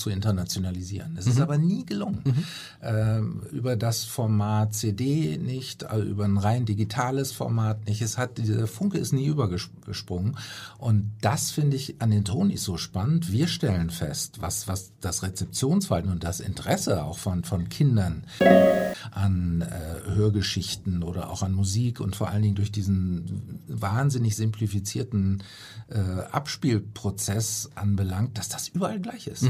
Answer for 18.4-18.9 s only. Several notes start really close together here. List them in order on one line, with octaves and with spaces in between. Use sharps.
C#5 E5 D#5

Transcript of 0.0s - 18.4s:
zu internationalisieren. Es ist aber nie gelungen. Ähm, über das Format CD nicht, äh, über ein rein digitales Format nicht. Es hat dieser Funke ist nie übergesprungen und das finde ich an den Tonys so spannend. Wir stellen fest, was was das Rezeptionsverhalten und das Interesse auch von von Kindern